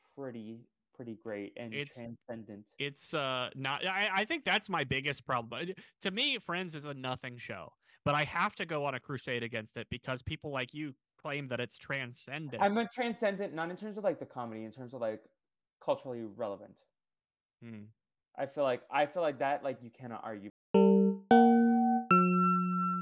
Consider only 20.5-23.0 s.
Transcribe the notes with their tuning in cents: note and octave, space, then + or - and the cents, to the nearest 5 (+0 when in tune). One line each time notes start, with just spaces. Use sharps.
G3 +0 A4 +45
A#3 +0 F#5 +40
F#3 -45 E6 +35